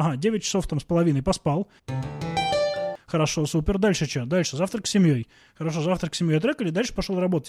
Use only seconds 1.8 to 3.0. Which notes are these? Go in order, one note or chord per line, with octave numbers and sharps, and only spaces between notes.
C3
D2
E3
G5
D5
F3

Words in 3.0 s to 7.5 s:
Хорошо, супер. Дальше что? Дальше завтрак с семьей. Хорошо, завтрак с семьей трекали, дальше пошел работать.